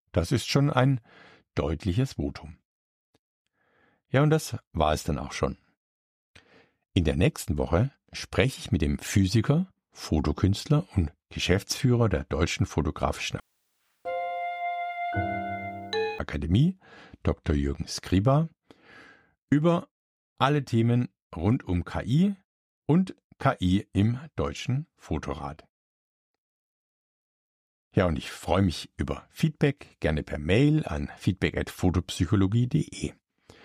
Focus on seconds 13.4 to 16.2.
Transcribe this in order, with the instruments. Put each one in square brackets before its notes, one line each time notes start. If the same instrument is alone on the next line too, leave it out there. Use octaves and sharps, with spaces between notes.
[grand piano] C5 [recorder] F5
[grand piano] G2 E4 F#6
[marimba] A4 [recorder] G#5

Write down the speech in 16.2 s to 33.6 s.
Akademie, Dr. Jürgen Skriba, über alle Themen rund um KI und KI im deutschen Fotorat. Ja, und ich freue mich über Feedback, gerne per Mail an feedback@fotopsychologie.de.